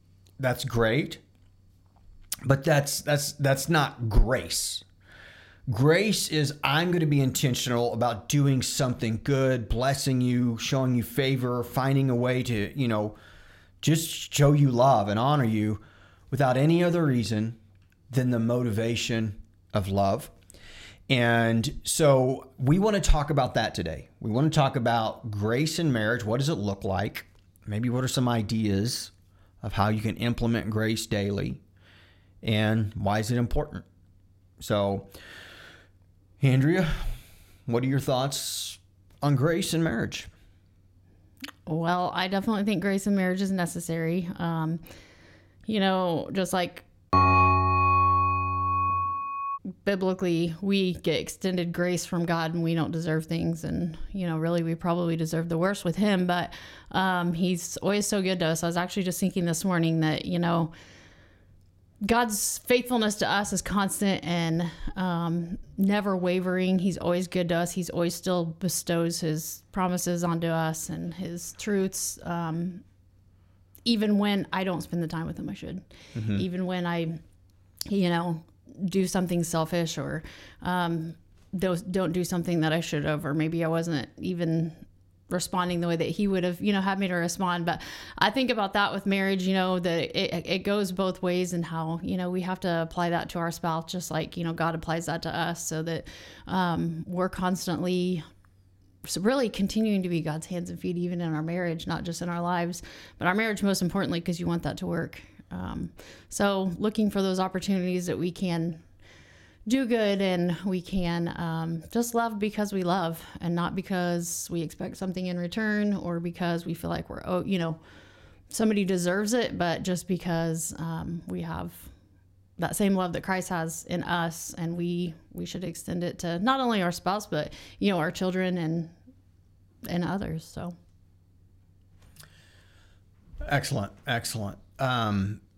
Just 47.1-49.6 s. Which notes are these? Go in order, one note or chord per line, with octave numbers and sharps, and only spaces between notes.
F#2 C#6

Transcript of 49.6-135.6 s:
biblically, we get extended grace from God and we don't deserve things. And, you know, really, we probably deserve the worst with Him, but um, He's always so good to us. I was actually just thinking this morning that, you know, God's faithfulness to us is constant and um, never wavering. He's always good to us. He's always still bestows His promises onto us and His truths. Um, even when I don't spend the time with him I should. Even when I, you know, do something selfish or um, don't, don't do something that I should have, or maybe I wasn't even responding the way that he would have, you know, had me to respond. But I think about that with marriage, you know, that it, it goes both ways and how, you know, we have to apply that to our spouse, just like, you know, God applies that to us so that um, we're constantly really continuing to be God's hands and feet, even in our marriage, not just in our lives, but our marriage most importantly, because you want that to work. Um, so looking for those opportunities that we can do good and we can um, just love because we love and not because we expect something in return or because we feel like we're, oh, you know, somebody deserves it, but just because um, we have that same love that Christ has in us, and we we should extend it to not only our spouse, but you know our children and and others. So Excellent, excellent. Um,